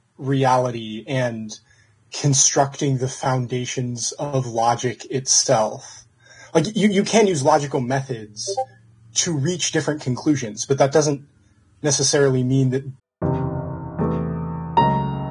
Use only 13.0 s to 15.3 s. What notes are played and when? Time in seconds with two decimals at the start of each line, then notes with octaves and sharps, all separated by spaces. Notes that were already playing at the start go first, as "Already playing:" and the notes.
13.22 F#1 E2 C3
13.99 E2 C3 E3 A3
14.77 C#2 C#3 F#3 A3 A#5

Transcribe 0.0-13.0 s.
reality and constructing the foundations of logic itself. Like you, you can use logical methods to reach different conclusions, but that doesn't necessarily mean that